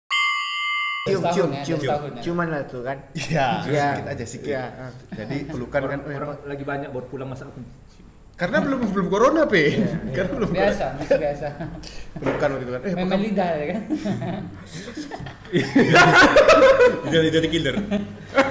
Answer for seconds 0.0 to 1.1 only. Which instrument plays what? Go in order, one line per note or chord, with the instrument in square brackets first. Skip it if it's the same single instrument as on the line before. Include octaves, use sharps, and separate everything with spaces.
[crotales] C#6 D6 B6 C7 F#7 G7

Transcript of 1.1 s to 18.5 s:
Cium, Setahun cium, ya, cium, setahun ya. Ciuman lah tuh kan. Iya, Iya. sedikit aja sedikit. Ah. Jadi pelukan kan Orang, orang lagi banyak baru pulang masa aku. karena belum belum corona pe. Karena belum Biasa, masih biasa. pelukan waktu itu kan. Eh, Memang lidah ya kan. Jadi jadi killer.